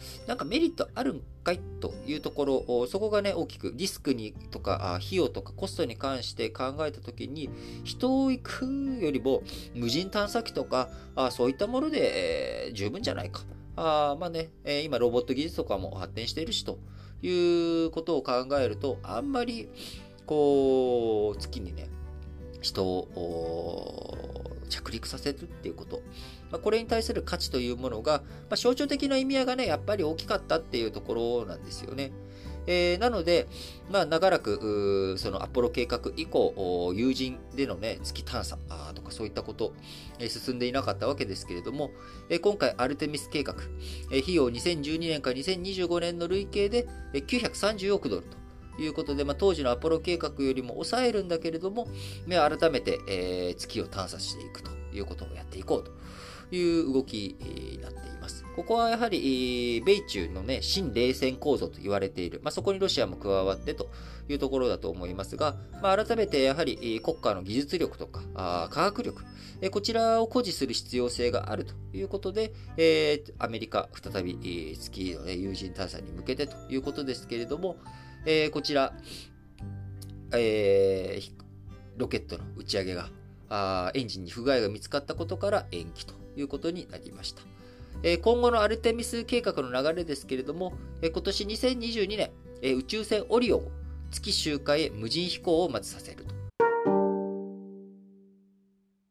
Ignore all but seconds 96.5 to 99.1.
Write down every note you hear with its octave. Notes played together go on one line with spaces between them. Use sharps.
A#4
G3 D4 G4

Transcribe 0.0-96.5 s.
なんかメリットあるんかいというところ、そこがね、大きくリスクにとか、費用とかコストに関して考えたときに、人を行くよりも、無人探査機とか、そういったもので、十分じゃないか。あまあね、え、今ロボット技術とかも発展しているしということを考えると、あんまり、こう、月にね、人を着陸させるっていうこと。まあ、これに対する価値というものが、まあ、象徴的な意味合いがね、やっぱり大きかったっていうところなんですよね。えー、なので、まあ、長らく、そのアポロ計画以降、友人でのね、月探査とかそういったこと、えー、進んでいなかったわけですけれども、えー、今回アルテミス計画、えー、費用2012年から2025年の累計で930億ドルと、いうことで、まあ、当時のアポロ計画よりも抑えるんだけれども、改めて、えー、月を探査していくということをやっていこうという動きになっています。ここはやはり、米中のね、新冷戦構造と言われている。まあ、そこにロシアも加わってというところだと思いますが、まあ、改めてやはり国家の技術力とか、あ科学力、えこちらを誇示する必要性があるということで、えー、アメリカ、再び、月の、ね、有人探査に向けてということですけれども、えー、こちら、えー、ロケットの打ち上げがあ、エンジンに不具合が見つかったことから延期ということになりました。えー、今後のアルテミス計画の流れですけれども、えー、今年2022年、えー、宇宙船オリオンを月周回へ無人飛行をまずさせると。